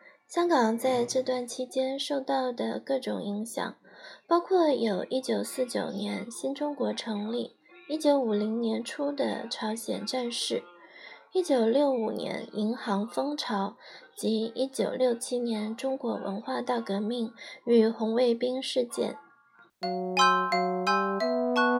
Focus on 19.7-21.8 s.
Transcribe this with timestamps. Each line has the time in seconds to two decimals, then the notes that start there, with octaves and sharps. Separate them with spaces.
19.83 F#3 F5
20.17 G#5 C6 E6 G6
20.52 F#3 F5
20.86 G3 G#5 C6 E6 G6
21.20 B3 E5
21.56 A5 C#6 F#6